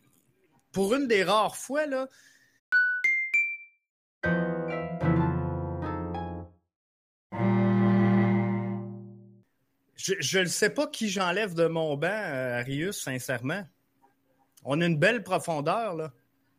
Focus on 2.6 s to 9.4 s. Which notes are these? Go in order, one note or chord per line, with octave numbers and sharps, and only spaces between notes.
F#6
C7
D7
E2 F3 F#4 D#5 G6 B6
E5 F5 D7
F2 C#3 E3 F3 B3 E4
F4 A5
D#4 G#4 A4
G#5
A#2 G3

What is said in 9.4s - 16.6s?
je ne sais pas qui j'enlève de mon banc, Arius, sincèrement. On a une belle profondeur, là.